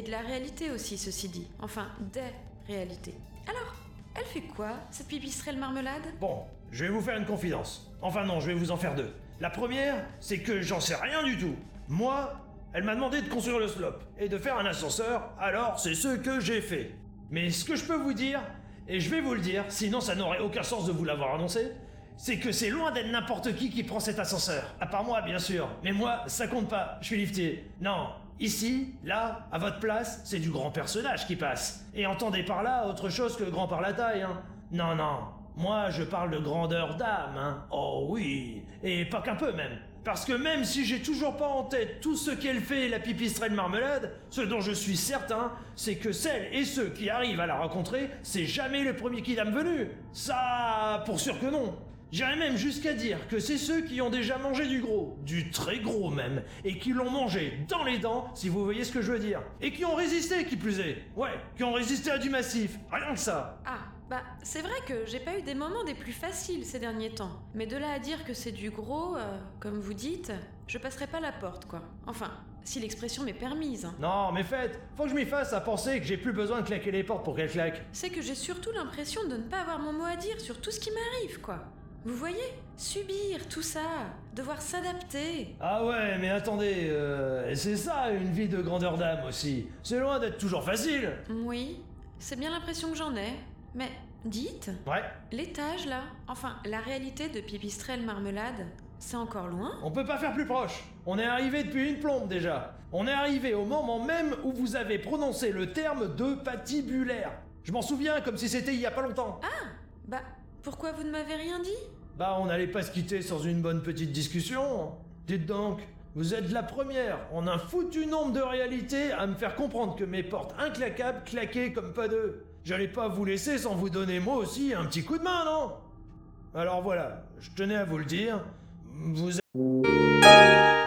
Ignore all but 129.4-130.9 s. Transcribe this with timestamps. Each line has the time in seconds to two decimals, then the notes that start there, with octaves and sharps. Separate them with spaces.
129.55 C3
129.84 D2 A#4
130.22 G4 D#5 G#5